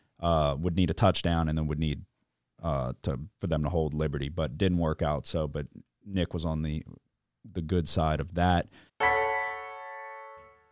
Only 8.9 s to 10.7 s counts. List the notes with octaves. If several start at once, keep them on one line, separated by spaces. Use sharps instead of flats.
A4 C#5 F#5 B5 B6